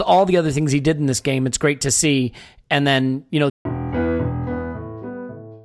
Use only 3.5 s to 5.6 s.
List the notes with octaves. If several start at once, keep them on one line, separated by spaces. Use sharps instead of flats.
E1
E2 E3 B3
E1
E2 E3 B3
A2
G3 B3
A2